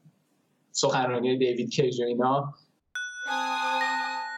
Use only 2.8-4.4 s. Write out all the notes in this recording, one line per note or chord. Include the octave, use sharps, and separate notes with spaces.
F#6
C4 G#5 A5 D#6
A#6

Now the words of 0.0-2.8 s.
سخنرانی دیوید کیج و اینا.